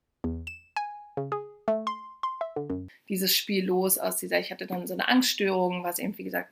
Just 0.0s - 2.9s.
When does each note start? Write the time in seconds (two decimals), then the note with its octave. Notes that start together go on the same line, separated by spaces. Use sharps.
0.24 E2
0.47 E7
0.76 G#5
1.17 C#3
1.32 G#4
1.68 A3
1.87 C6
2.23 C6
2.41 E5
2.56 D3
2.70 F#2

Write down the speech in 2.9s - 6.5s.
dieses Spiel los aus dieser, ich hatte dann so eine Angststörung, was eben, wie gesagt,